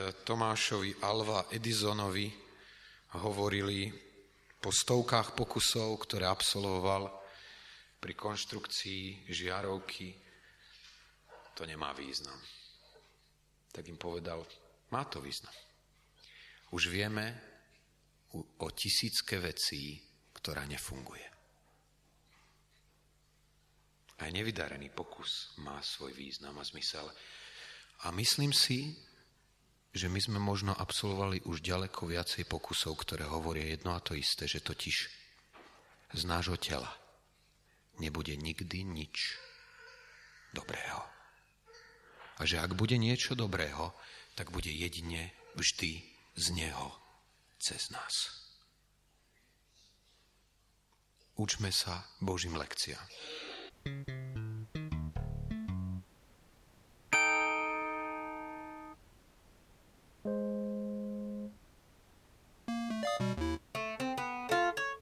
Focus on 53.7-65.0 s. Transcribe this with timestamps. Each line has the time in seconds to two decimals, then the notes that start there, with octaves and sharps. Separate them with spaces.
53.86 C#3
54.08 C3
54.36 A2
54.75 D#3
54.92 D#2
55.15 D1
55.51 A3
55.68 F#2
57.13 D#4 A4 G5 D7
60.25 G#3 C5
62.68 A#3
62.90 A3
63.03 D5 F5 D#6
63.20 B2 G3
63.37 D#2 E4
63.75 A3
64.00 C4
64.18 B3
64.49 A3 F4
64.77 C#5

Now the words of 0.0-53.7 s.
Tomášovi Alva Edisonovi hovorili po stovkách pokusov, ktoré absolvoval pri konštrukcii žiarovky, to nemá význam tak im povedal, má to význam. Už vieme o tisícke vecí, ktorá nefunguje. Aj nevydarený pokus má svoj význam a zmysel. A myslím si, že my sme možno absolvovali už ďaleko viacej pokusov, ktoré hovoria jedno a to isté, že totiž z nášho tela nebude nikdy nič dobrého a že ak bude niečo dobrého, tak bude jedine vždy z Neho cez nás. Učme sa Božím lekciám.